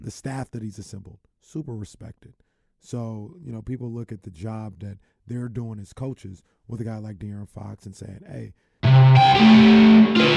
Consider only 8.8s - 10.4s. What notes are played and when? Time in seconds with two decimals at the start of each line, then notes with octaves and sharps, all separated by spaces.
8.84 C3
9.16 C2 G5
9.36 A3 G4
10.16 F4 B4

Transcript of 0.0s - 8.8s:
the staff that he's assembled, super respected. So you know, people look at the job that they're doing as coaches with a guy like De'Aaron Fox and saying, "Hey,